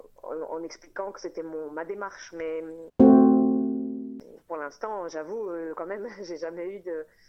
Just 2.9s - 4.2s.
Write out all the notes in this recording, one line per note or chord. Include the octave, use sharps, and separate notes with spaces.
A3 C4 F#4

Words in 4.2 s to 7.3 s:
pour l'instant, j'avoue, euh, quand même, j'ai jamais eu de,